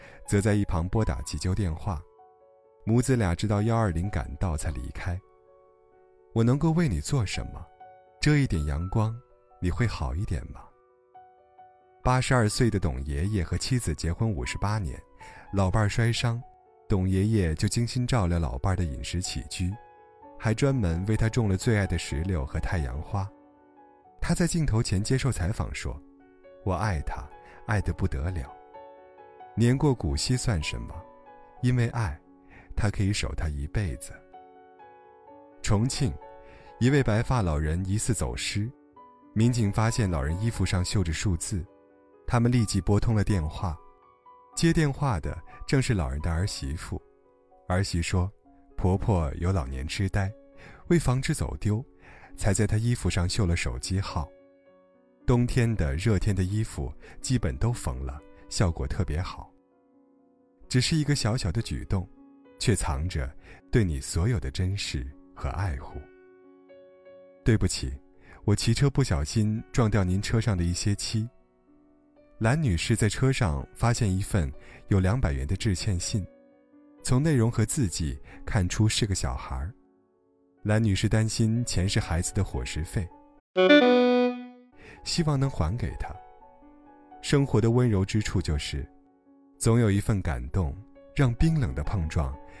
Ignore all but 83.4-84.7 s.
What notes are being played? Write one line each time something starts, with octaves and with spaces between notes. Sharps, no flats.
F#3
D4
B3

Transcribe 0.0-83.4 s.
则在一旁拨打急救电话，母子俩直到幺二零赶到才离开。我能够为你做什么？遮一点阳光，你会好一点吗？八十二岁的董爷爷和妻子结婚五十八年，老伴儿摔伤，董爷爷就精心照料老伴儿的饮食起居，还专门为他种了最爱的石榴和太阳花。他在镜头前接受采访说：“我爱他，爱得不得了。年过古稀算什么？因为爱，他可以守她一辈子。”重庆，一位白发老人疑似走失，民警发现老人衣服上绣着数字，他们立即拨通了电话。接电话的正是老人的儿媳妇，儿媳说，婆婆有老年痴呆，为防止走丢，才在她衣服上绣了手机号。冬天的热天的衣服基本都缝了，效果特别好。只是一个小小的举动，却藏着对你所有的珍视和爱护。对不起，我骑车不小心撞掉您车上的一些漆。兰女士在车上发现一份有两百元的致歉信，从内容和字迹看出是个小孩兰女士担心钱是孩子的伙食费，